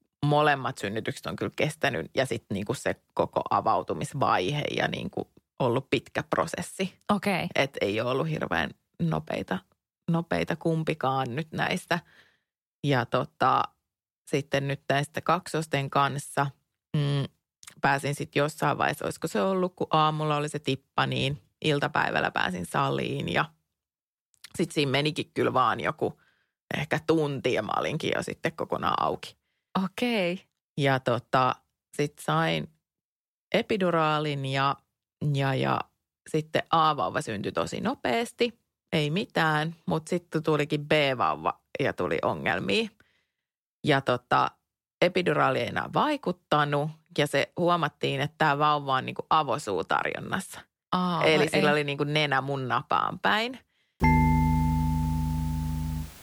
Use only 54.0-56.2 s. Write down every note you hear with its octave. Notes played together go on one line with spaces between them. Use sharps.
G#1 D#2 D#3 B3 A5 C7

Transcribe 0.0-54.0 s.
molemmat synnytykset on kyllä kestänyt ja sitten niin kuin se koko avautumisvaihe ja niin kuin ollut pitkä prosessi. Okei. Okay. Että ei ole ollut hirveän nopeita, nopeita kumpikaan nyt näistä. Ja tota, sitten nyt näistä kaksosten kanssa mm, pääsin sitten jossain vaiheessa, olisiko se ollut, kun aamulla oli se tippa, niin iltapäivällä pääsin saliin ja sitten siinä menikin kyllä vaan joku ehkä tunti ja mä olinkin jo sitten kokonaan auki. Okei. Okay. Ja tota, sitten sain epiduraalin ja, ja, ja sitten A-vauva syntyi tosi nopeasti. Ei mitään, mutta sitten tulikin B-vauva ja tuli ongelmia. Ja tota, epiduraali ei enää vaikuttanut ja se huomattiin, että tämä vauva on niinku avosuutarjonnassa. Aa, Eli ei. sillä oli niinku nenä mun napaan päin.